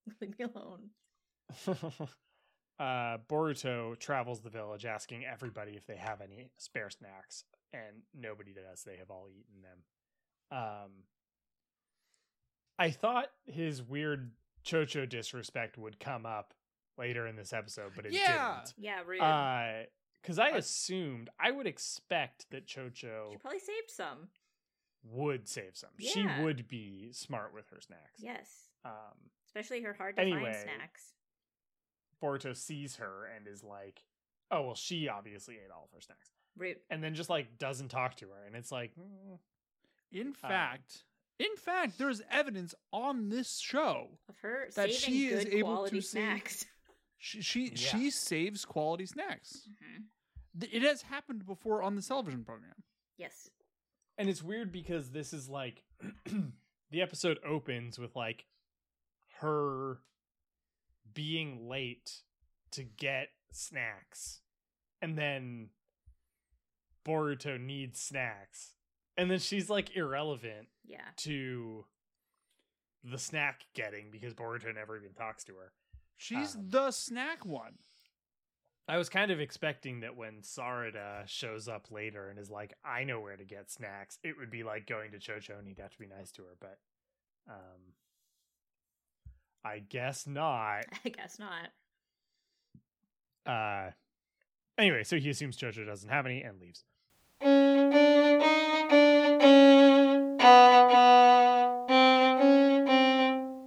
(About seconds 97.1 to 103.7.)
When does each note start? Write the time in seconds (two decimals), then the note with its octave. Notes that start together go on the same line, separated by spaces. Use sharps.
97.42 C#4
97.91 D4
98.40 D#4
98.90 D4
99.40 C#4
100.39 B3
100.89 B3
101.89 C4
102.37 C#4
102.87 C4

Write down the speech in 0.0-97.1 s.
leave me alone. uh, Boruto travels the village asking everybody if they have any spare snacks, and nobody does. They have all eaten them. Um, I thought his weird Chocho disrespect would come up later in this episode, but it Yeah. didn't. Yeah, rude. Uh, because I I- assumed I would expect that Chocho she probably saved some. would save some. She would be smart with her snacks. Yes, Um, especially her hard to Anyway. find snacks. Boruto sees her and is like, "Oh well, she obviously ate all of her snacks," Rude. and then just like doesn't talk to her, and it's like, mm, In fact, in fact, there's evidence on this show. Of her That saving she is able quality to save- snacks. She she, Yeah. she saves quality snacks. Mhm. It has happened before on the television program. Yes. and it's weird because this is like the episode opens with like her being late to get snacks, and then Boruto needs snacks, and then she's like irrelevant Yeah. to the snack getting because Boruto never even talks to her. She's Um, the snack one. I was kind of expecting that when Sarada shows up later and is like, I know where to get snacks, it would be like going to Chocho and he'd have to be nice to her, but um I guess not. I guess not. Uh anyway, so he assumes Chocho doesn't have any and leaves.